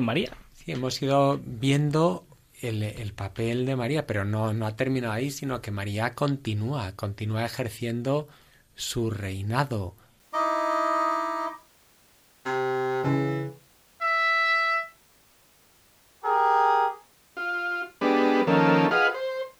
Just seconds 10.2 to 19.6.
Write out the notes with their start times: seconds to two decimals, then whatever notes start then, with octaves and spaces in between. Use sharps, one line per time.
10.33 D#4 E4 D#5 D6
12.46 C3
13.04 C#3 E3
14.02 E5
16.24 G4 G#4 A#4
17.37 F4
18.01 G3 G#3 B3 D4 B4
18.47 D#3 F3 A#3 C#4 A4
18.91 F4 G#4 B4 D#5 F5 F#5
19.14 C5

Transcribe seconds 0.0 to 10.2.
María. Sí, hemos ido viendo el, el papel de María, pero no, no ha terminado ahí, sino que María continúa, continúa ejerciendo su reinado,